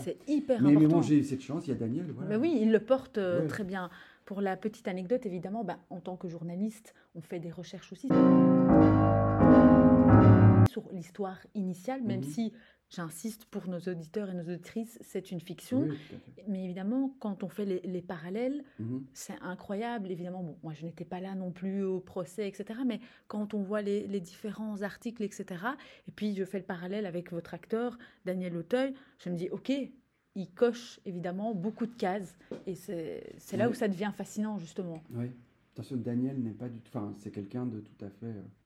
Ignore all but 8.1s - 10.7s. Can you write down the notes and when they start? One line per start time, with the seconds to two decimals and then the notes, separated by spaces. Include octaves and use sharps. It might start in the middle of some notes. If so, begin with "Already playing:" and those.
Already playing: C3 D#3 F#3 C4
8.69 G#1 G#2 D#3
9.39 E2 D#3 G#3 C4
10.08 A1 G#2 F#3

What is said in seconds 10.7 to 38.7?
sur l'histoire initiale, même Mhm. si, j'insiste pour nos auditeurs et nos auditrices, c'est une fiction. Oui. Mais évidemment, quand on fait les, les parallèles, Mhm. c'est incroyable. Évidemment, bon, moi je n'étais pas là non plus au procès, etc. Mais quand on voit les, les différents articles, etc. Et puis je fais le parallèle avec votre acteur, Daniel Auteuil, je me dis, ok, il coche évidemment beaucoup de cases. Et c'est là Oui. où ça devient fascinant, justement. Oui. Attention, Daniel n'est pas du tout. Enfin, c'est quelqu'un de tout à fait euh,